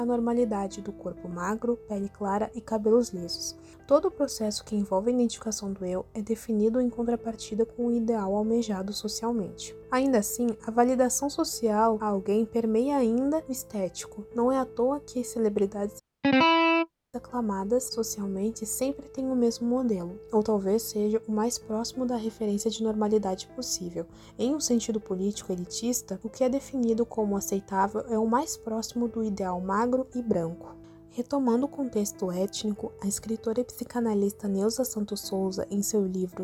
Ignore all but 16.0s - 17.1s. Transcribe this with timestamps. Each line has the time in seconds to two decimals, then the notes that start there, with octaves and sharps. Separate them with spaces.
16.25 C#4
16.33 C4
16.40 E4